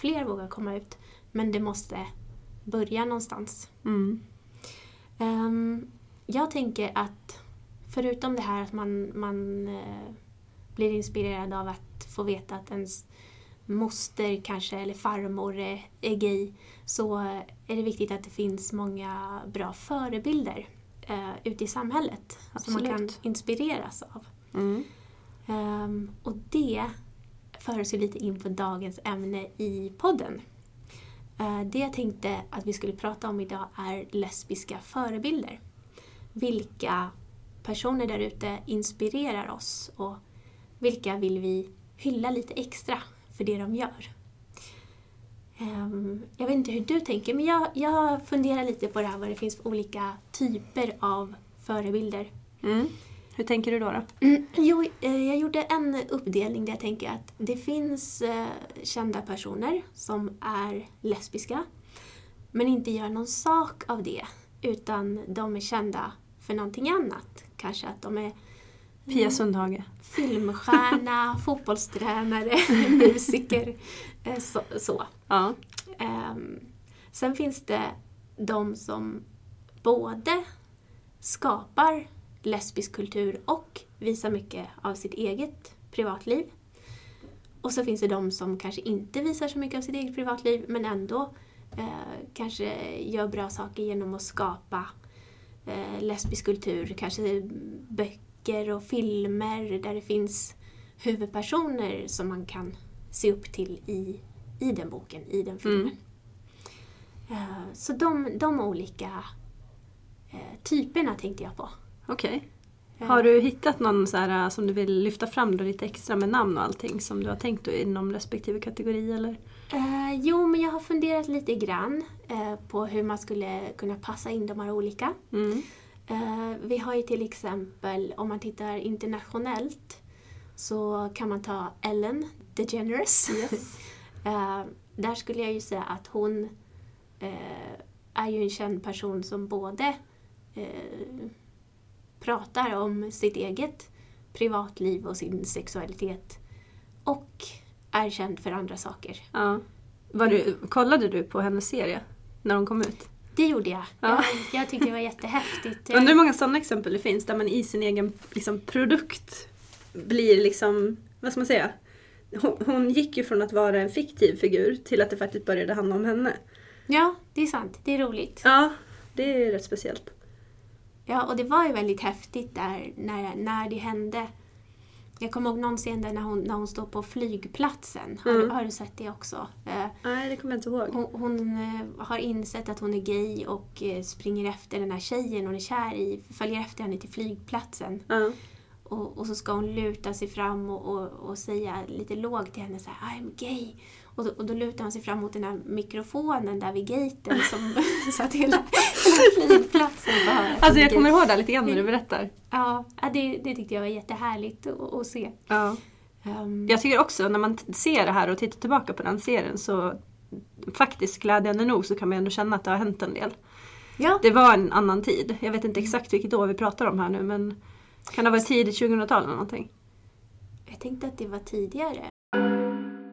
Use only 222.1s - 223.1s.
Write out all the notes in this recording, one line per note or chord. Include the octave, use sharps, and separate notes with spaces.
G#3 C4 C#4 G4 B4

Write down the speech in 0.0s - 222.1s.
fler vågar komma ut. Men det måste börja någonstans. Mm. Ehm, jag tänker att förutom det här att man, man eh, blir inspirerad av att få veta att ens moster kanske eller farmor är, är gay så är det viktigt att det finns många bra förebilder eh, ute i samhället som man kan Absolut. inspireras av. Mm. Um, och det för oss ju lite in på dagens ämne i podden. Uh, det jag tänkte att vi skulle prata om idag är lesbiska förebilder. Vilka personer där ute inspirerar oss och vilka vill vi hylla lite extra för det de gör? Um, jag vet inte hur du tänker men jag, jag funderar lite på det här vad det finns för olika typer av förebilder. Mm. Hur tänker du då? då? Mm, jo, eh, jag gjorde en uppdelning där jag tänker att det finns eh, kända personer som är lesbiska men inte gör någon sak av det utan de är kända för någonting annat. Kanske att de är Pia Sundhage. filmstjärna, fotbollstränare, musiker. eh, Så. så. Ja. Ehm, sen finns det de som både skapar lesbisk kultur och visar mycket av sitt eget privatliv. Och så finns det de som kanske inte visar så mycket av sitt eget privatliv men ändå eh, kanske gör bra saker genom att skapa eh, lesbisk kultur. Kanske böcker och filmer där det finns huvudpersoner som man kan se upp till i, i den boken, i den filmen. Mm. Eh, Så de, de olika eh, typerna tänkte jag på. Okej. Eh, Har du hittat någon så här, äh, som du vill lyfta fram då lite extra med namn och allting som du har tänkt inom respektive kategori eller? Eh, jo, men jag har funderat lite grann eh, på hur man skulle kunna passa in de här olika. Mm. Eh, vi har ju till exempel, om man tittar internationellt, så kan man ta Ellen DeGeneres. eh, där skulle jag ju säga att hon eh, är ju en känd person som både eh, pratar om sitt eget privatliv och sin sexualitet och är känd för andra saker. Ja. Var du, kollade du på hennes serie när hon kom ut? Det gjorde jag. Ja. Jag, jag tyckte det var jättehäftigt. Undrar hur många sådana exempel det finns där man i sin egen liksom, produkt blir liksom, vad ska man säga? Hon, hon gick ju från att vara en fiktiv figur till att det faktiskt började handla om henne. Ja, det är sant. Det är roligt. Ja, det är rätt speciellt. Ja, och det var ju väldigt häftigt där när, när det hände. Jag kommer ihåg någon scen där när hon, när hon står på flygplatsen. Har, Mm. har du sett det också? Eh, Nej, det kommer jag inte ihåg. Hon, hon eh, har insett att hon är gay och eh, springer efter den här tjejen hon är kär i. Följer efter henne till flygplatsen. Ja. Och, och så ska hon luta sig fram och, och, och säga lite lågt till henne så här I'm gay. Och då, och då lutar hon sig fram mot den här mikrofonen där vid gaten som, så att hela flygplatsen Alltså jag kommer ihåg det lite grann när du berättar. Ja, det, det tyckte jag var jättehärligt att, att se. Ja. Ehm, Jag tycker också när man ser det här och tittar tillbaka på den serien så faktiskt glädjande nog så kan man ändå känna att det har hänt en del. ja. Det var en annan tid. Jag vet inte exakt vilket år vi pratar om här nu men kan det ha varit tidigt 2000-tal eller någonting? jag tänkte att det var tidigare.